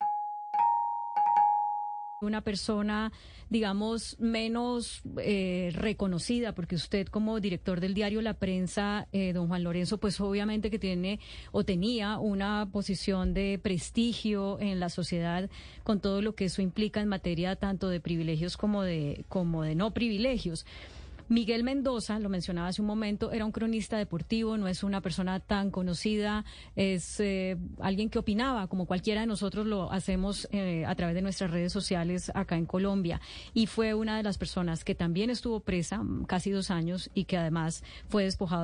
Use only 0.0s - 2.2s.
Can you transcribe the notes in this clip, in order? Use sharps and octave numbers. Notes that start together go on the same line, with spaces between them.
G#5
G#5
A#5
G#5
A#5
G#5